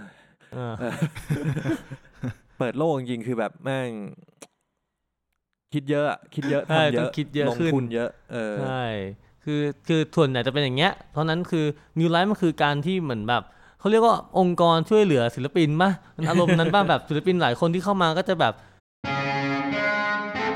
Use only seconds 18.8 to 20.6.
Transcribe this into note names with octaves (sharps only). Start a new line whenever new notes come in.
C#4 G#4
G#3
C4 A4